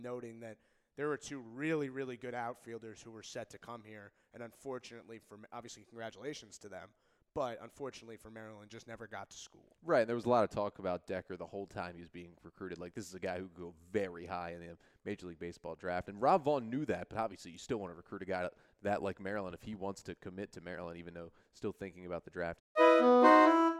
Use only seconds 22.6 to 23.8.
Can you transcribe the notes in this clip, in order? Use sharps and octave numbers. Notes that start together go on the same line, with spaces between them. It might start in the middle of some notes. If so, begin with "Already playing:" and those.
E4 B4 D#5
B3
D#4 F#4 C5
E4